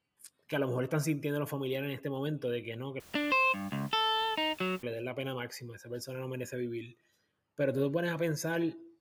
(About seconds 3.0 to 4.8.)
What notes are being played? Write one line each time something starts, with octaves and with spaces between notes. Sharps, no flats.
D4
C5
G2
C#2
A4
D#4
F#3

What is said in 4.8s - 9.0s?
le den la pena máxima, esa persona no merece vivir. Pero tú te pones a pensar